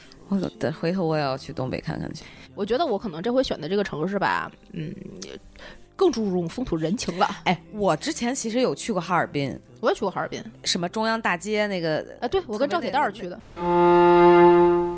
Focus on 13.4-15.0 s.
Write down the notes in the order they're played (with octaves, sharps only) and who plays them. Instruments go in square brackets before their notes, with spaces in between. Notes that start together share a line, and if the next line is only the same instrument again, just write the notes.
[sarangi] F3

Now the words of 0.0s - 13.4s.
我等回头我也要去东北看看去。我觉得我可能这回选的这个城市吧，嗯，更注重风土人情了。哎，我之前其实有去过哈尔滨，我也去过哈尔滨，什么中央大街那个。啊，对我跟赵铁蛋儿去的。